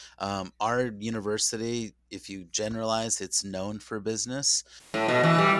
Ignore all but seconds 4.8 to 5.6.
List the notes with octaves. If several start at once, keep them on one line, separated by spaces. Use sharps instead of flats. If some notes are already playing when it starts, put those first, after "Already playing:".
A2
B2
E3
G3